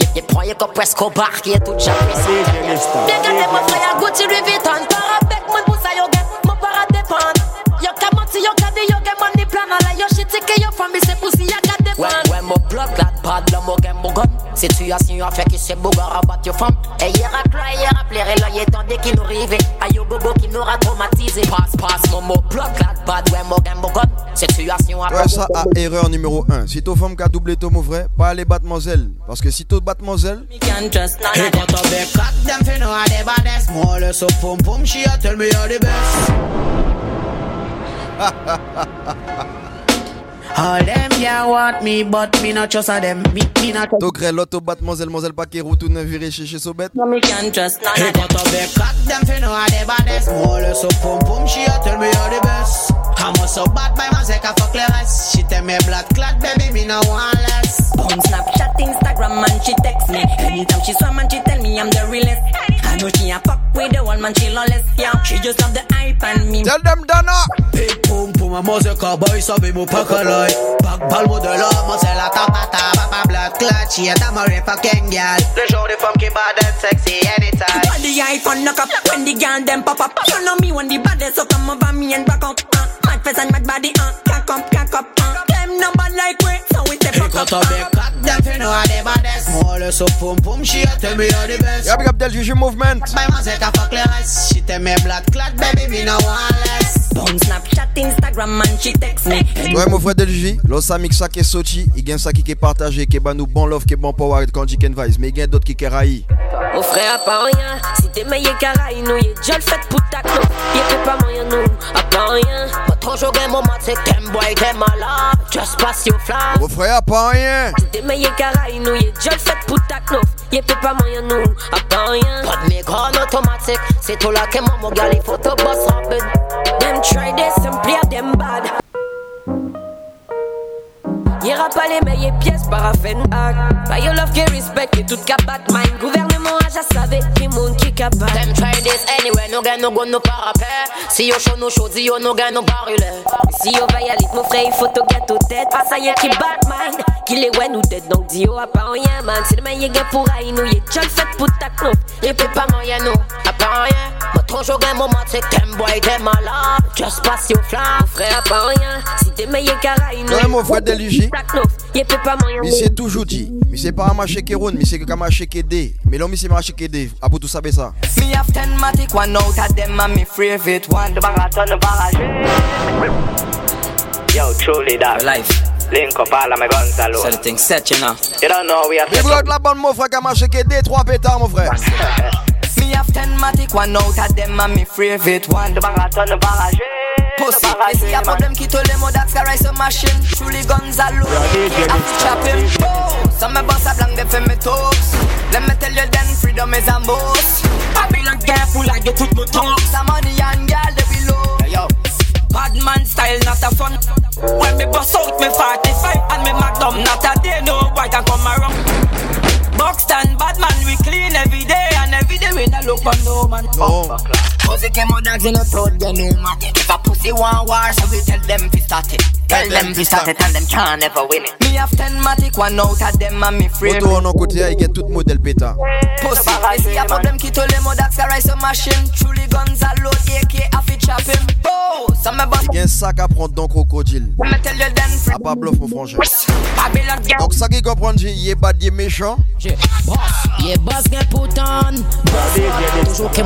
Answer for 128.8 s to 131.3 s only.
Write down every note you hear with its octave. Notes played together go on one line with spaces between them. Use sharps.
B4 F6
F#2 C4 C#4 D#4
D#5
A#4 D#5
F3 G3 C#4 D#4